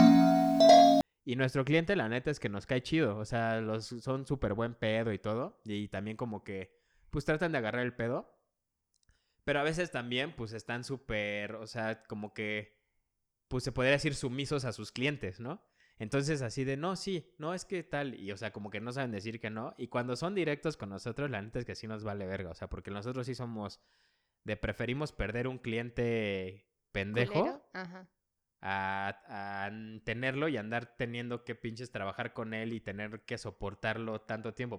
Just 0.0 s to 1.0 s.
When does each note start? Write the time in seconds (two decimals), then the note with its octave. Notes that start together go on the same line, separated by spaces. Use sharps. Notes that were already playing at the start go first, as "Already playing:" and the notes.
Already playing: F3 A#3 C#4 E5 F#5
0.60 E5
0.69 D#5 F5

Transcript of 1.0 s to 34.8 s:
Y nuestro cliente, la neta es que nos cae chido. O sea, los, son súper buen pedo y todo. Y también como que pues tratan de agarrar el pedo. Pero a veces también, pues están súper, o sea, como que, pues se podría decir sumisos a sus clientes, ¿no? Entonces así de, no, sí, no es que tal, y o sea, como que no saben decir que no. Y cuando son directos con nosotros, la neta es que sí nos vale verga, o sea, porque nosotros sí somos de preferimos perder un cliente pendejo. Ajá a, tenerlo y andar teniendo que pinches trabajar con él y tener que soportarlo tanto tiempo,